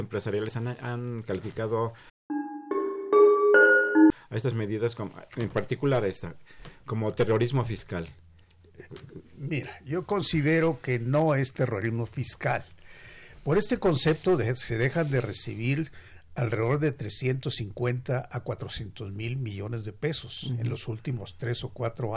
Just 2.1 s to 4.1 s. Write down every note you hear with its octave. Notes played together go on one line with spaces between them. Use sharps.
D4
G4
G#4
C5
D#4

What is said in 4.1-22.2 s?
a estas medidas, como, en particular esta, como terrorismo fiscal. Mira, yo considero que no es terrorismo fiscal. Por este concepto de- se dejan de recibir alrededor de 350 a 400 mil millones de pesos en los últimos tres o cuatro